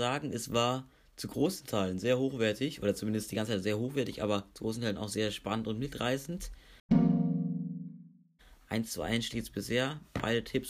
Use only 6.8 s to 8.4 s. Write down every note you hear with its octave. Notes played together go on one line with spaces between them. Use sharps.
E3 F#3 A#3 C4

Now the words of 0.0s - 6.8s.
sagen, es war zu großen Teilen sehr hochwertig, oder zumindest die ganze Zeit sehr hochwertig, aber zu großen Teilen auch sehr spannend und mitreißend.